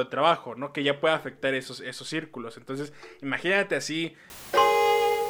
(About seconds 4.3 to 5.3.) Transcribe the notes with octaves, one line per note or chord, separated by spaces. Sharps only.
G#4 A#4 C#5 C6